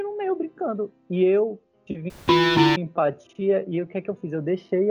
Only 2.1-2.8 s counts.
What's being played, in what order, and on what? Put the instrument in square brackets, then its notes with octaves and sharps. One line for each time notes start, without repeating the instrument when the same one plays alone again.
[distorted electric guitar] E3 [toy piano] F4
[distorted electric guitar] D3 [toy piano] E4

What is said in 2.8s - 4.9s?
empatia e o que é que eu fiz? Eu deixei